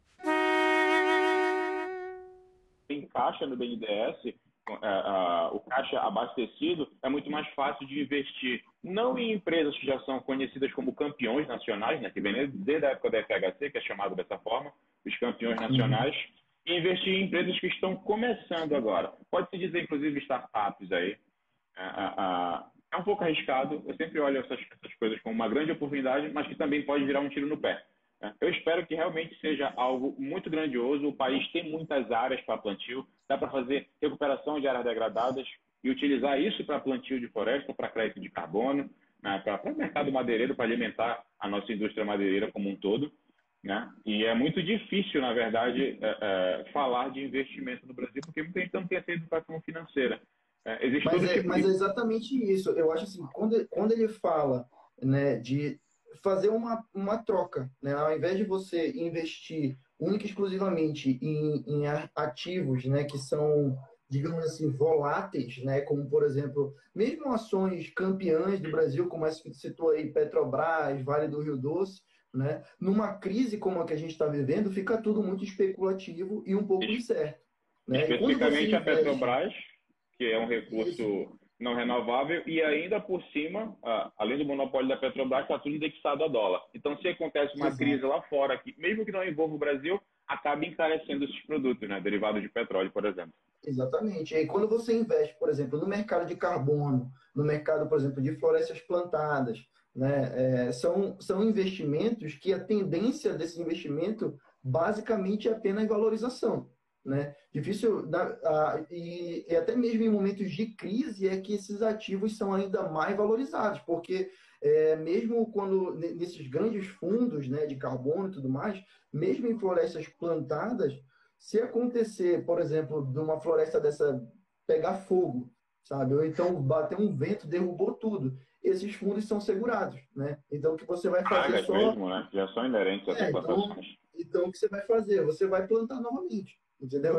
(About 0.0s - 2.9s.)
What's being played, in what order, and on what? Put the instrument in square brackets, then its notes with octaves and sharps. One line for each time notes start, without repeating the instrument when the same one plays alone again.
[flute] D#4 [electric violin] F#4